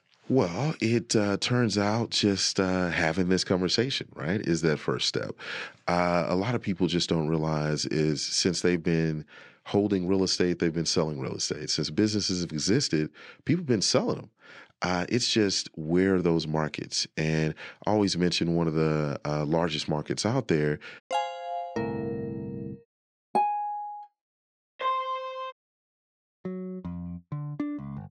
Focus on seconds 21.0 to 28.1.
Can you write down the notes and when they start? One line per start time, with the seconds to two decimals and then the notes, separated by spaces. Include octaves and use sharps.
21.11 C5 F5 G#5
21.76 G1 C2 A2 A#4
23.35 G#5
24.81 C5 C6
26.45 F#3
26.85 F2
27.32 D3
27.60 D4
27.78 C#2
27.97 G1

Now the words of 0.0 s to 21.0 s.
Well, it uh, turns out just uh, having this conversation, right, is that first step. Uh, a lot of people just don't realize is since they've been holding real estate, they've been selling real estate. Since businesses have existed, people have been selling them. Uh, it's just where are those markets? And I always mention one of the uh, largest markets out there,